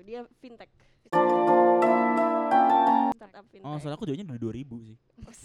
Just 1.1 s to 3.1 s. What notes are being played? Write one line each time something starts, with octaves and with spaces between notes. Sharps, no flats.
F3 A#3 D4 F4 D5
D5
F3 A#3 D4 F4
A#3 E4 E5
A#3 E4 E5
A#3 C#4 F4 G5
A5
A#3 C#4 F4 A#5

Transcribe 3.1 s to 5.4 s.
startup fintech. Oh, soalnya aku joinnya udah 2000 sih.